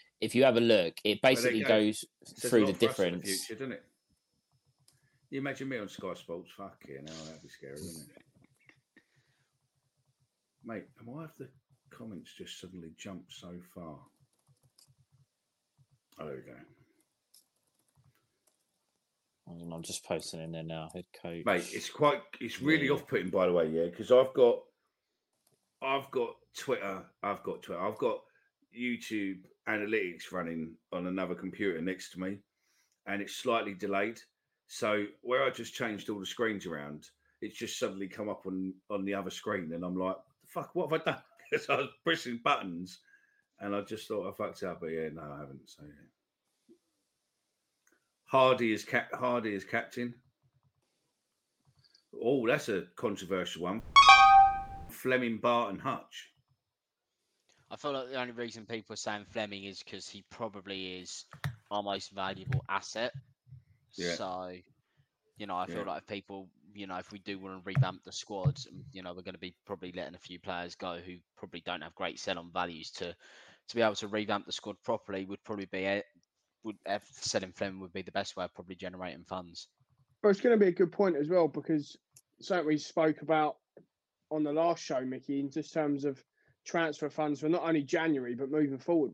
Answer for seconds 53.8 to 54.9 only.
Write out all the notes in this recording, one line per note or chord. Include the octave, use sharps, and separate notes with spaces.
C#6
D#6
G5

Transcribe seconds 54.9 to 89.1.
Flemming, Barton, Hutch. I feel like the only reason people are saying Flemming is because he probably is our most valuable asset. Yeah. So, you know, I feel Yeah. like if people, you know, if we do want to revamp the squad, um, you know, we're going to be probably letting a few players go who probably don't have great sell-on values to to be able to revamp the squad properly. Would probably be a, would uh, selling Flemming would be the best way of probably generating funds. But it's going to be a good point as well because something we spoke about on the last show, Mickey, in just terms of transfer funds for not only January but moving forward.